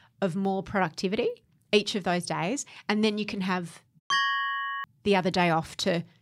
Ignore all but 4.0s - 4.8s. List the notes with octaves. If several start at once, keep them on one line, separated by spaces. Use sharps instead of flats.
C#6 G#6 A#6 F#7